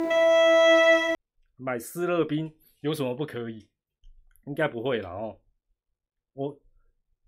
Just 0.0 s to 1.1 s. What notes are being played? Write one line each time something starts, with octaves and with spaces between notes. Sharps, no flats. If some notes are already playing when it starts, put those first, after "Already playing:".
Already playing: E4
E5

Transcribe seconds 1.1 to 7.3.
买斯乐冰有什么不可以？应该不会了哦。我